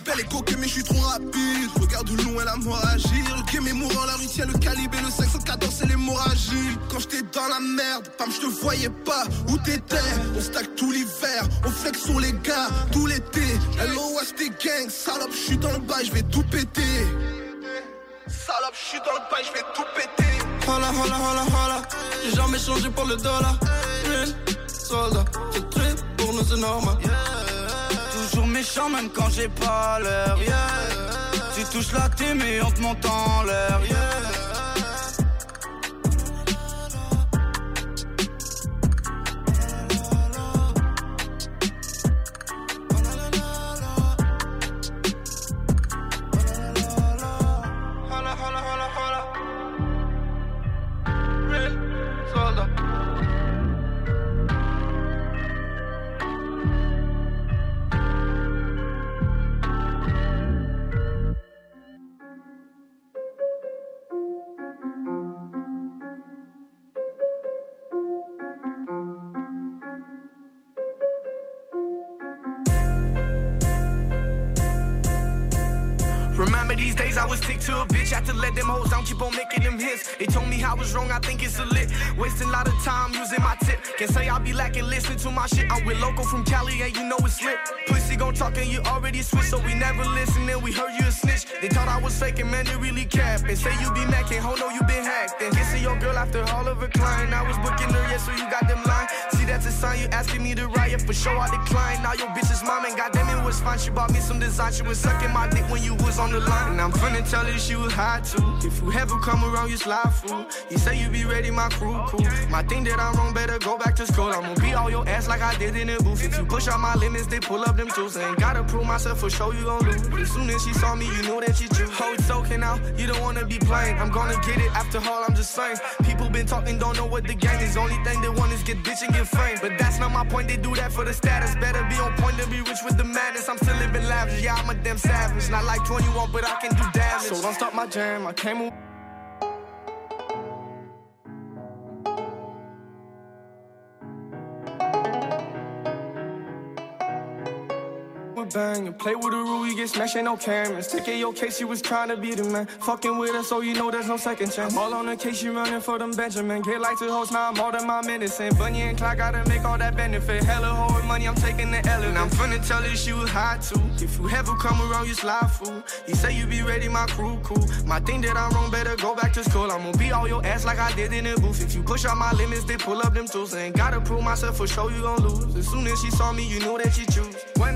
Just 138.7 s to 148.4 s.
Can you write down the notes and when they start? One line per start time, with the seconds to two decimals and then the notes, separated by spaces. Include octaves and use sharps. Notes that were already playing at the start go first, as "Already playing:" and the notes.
Already playing: E2 G#2
139.42 G#4
139.87 A4
140.11 A4
140.19 B4
140.29 G#2 B2 A4
141.25 A2 C#3
141.50 A2
141.56 G#2 B2
141.87 F#2 A2
142.06 G#4
142.17 G#2 B2 A4
144.01 A2 C#3
144.32 B2 D#3
144.62 C#3 E3 E4
144.74 C#3
144.80 D#3 F#4
144.93 C#3 E3 G#4
145.05 A3
145.13 B3
145.22 B2 D#3 C#4
145.31 D#4
145.39 E4
145.55 B2 D#3
145.85 C#3 E3 D#4
146.16 D#3 F#3
146.41 F#3
146.47 C#3 E3
146.77 E4
147.00 F#4
147.08 B2 D#3
147.38 C#3 E3
147.46 B4
147.69 C#3 E3 C#5
148.15 D#3 F#3